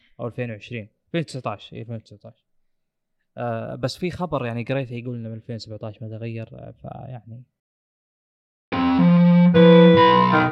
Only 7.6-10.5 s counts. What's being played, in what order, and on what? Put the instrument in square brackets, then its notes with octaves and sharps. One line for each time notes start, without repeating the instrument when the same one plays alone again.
[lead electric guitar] C4 A4
F3
[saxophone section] E3 B4 [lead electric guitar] F3
[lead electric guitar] B1 B5
[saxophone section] D#3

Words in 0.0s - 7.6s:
أو 2020 2019 اي 2019 آه بس في خبر يعني قريته يقول إنه من 2017 ما تغير آه، فيعني